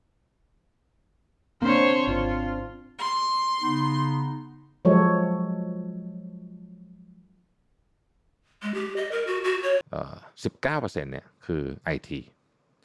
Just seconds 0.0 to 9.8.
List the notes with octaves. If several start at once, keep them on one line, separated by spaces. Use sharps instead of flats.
A#3 C4 D4 C5 C#5
G#1 F4
C6
C#3 B3 D#4
F3 F#3 G#3 A4 C#5
G#3
G4
D#5
A#4
F#4
F#4
C#5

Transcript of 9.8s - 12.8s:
สิบเก้าเปอร์เซ็นเนี่ยคือไอที